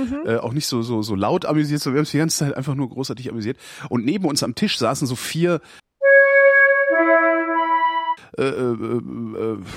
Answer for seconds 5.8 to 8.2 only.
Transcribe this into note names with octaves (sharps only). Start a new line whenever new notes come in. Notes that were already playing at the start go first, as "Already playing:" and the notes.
C#5
E4
B5